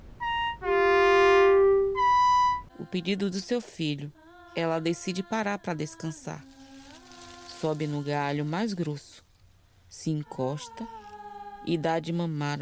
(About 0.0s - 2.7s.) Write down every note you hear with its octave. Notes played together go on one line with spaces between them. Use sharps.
A#5
F4 G4
B5